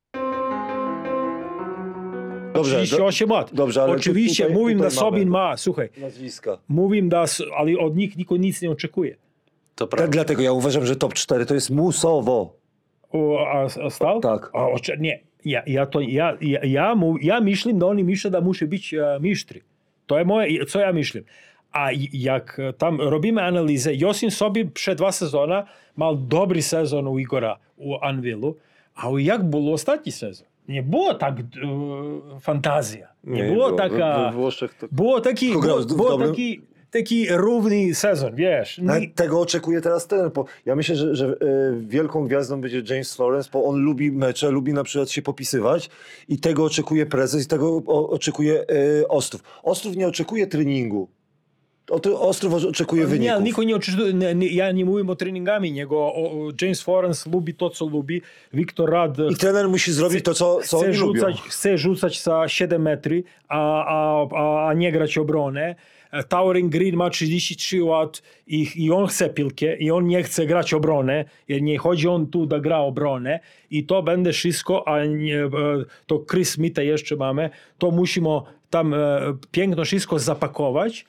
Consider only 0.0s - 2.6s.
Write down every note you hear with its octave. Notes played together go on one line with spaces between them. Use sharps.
C4
C4
G#3
C4
E3
C4
E3
F4
F#3
F#3
F#3
B3
B3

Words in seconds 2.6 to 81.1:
dobrze, 38 lat. dobrze, ale Oczywiście, tutaj- mówim, da Sobin ma, słuchaj, Nazwiska. mówim, da, ale od nich nikt nic nie oczekuje. To Tak, prawda. dlatego ja uważam, że top 4 to jest musowo. O, a, a stał? Tak. A, ocze, nie, ja, ja, to, ja, ja, ja, mu, ja myślim, da oni myślą, da musi być e, mistri. To je moje, co ja myślim. A jak tam robimy analizę, Josin sobie przed dwa sezona mal dobry sezon u Igora u Anvilu, a u jak było ostatni sezon? Nie było tak e, fantazja. Nie, było, taka... We, we Włoszech to... Było taki, było, było taki, taki równy sezon, wiesz. Nawet Nie, tego oczekuje teraz ten. Bo ja myślę, że, że e, wielką gwiazdą będzie James Florence, bo on lubi mecze, lubi na przykład się popisywać i tego oczekuje prezes i tego oczekuje e, Ostrów. Ostrów nie oczekuje treningu. O, to Ostrów oczekuje Nie, wyników. niko nie očekuje, ne, ne, ja nie mówię o treningami, nego o, o James Florence lubi to, co lubi. Wiktor Rad I trener musi zrobić to, co, co chce oni lubią. rzucać, chce rzucać za 7 metry, a, a, a, a nie grać obronę. E, Towering Green ma 33 lat i, i on chce piłkę i on nie chce grać obronę. Nie chodzi on tu da gra obronę i to będzie wszystko, a nie, e, to Chris Smitha jeszcze mamy, to musimy tam e, piękno wszystko zapakować,